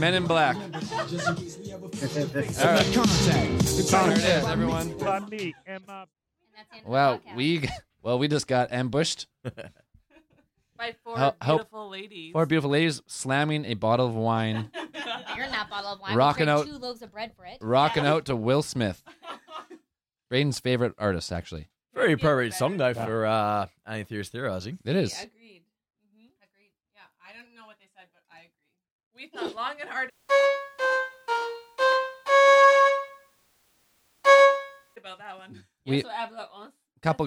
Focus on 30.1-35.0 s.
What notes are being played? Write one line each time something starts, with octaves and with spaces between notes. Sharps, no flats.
C#5
C5
A#4
C5
C#5
C#5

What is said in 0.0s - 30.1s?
Men in Black. All right, there it is, everyone. Bundy, Emma. And that's the end of the Well, we well we just got ambushed. by four How- how- beautiful ladies. Four beautiful ladies slamming a bottle of wine, You're not bottle of wine. Rocking we out- traded two loaves of bread for it. rocking out to Will Smith, Braden's favorite artist. Actually, Very appropriate better. song though for uh, Annie Theory's theorizing. it is. Yeah, agreed. hmm Agreed. Yeah, I don't know what they said, but I agree. We thought long and hard